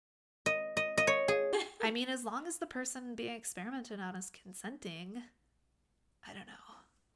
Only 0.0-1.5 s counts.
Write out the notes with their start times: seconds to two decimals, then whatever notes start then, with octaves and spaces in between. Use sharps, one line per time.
0.46 D#5
0.77 D#5
0.98 D#5
1.07 C#5
1.28 G#4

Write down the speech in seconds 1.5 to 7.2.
I mean, as long as the person being experimented on is consenting, I don't know.